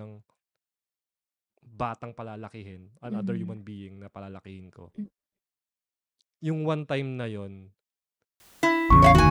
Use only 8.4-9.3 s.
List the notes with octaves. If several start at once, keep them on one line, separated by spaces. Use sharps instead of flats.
E4
A1 E2 C#3 C#6
C#5 E5 F5
F1 D2 D#3 F#4 G#5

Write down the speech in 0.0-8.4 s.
ng batang palalakihin, another Mhm. human being na palalakihin ko. Hmm. Yung one time na yon